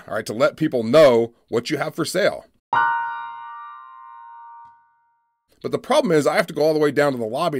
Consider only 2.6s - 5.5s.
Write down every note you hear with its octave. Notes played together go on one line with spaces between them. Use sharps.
A#5 C6 D6 F6 F#6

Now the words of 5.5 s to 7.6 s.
But the problem is, I have to go all the way down to the lobby